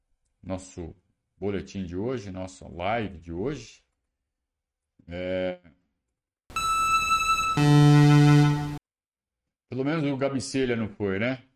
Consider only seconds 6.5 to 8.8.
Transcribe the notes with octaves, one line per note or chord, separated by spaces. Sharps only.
E6
D3